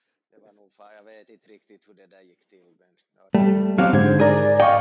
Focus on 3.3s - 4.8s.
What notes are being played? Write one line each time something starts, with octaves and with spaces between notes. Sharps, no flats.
G3 A3
F#3 C4 G4 F5
G#2 D3 C5 G#6
G#4 A#4 D5
D5 D#5 F5 G5 C#6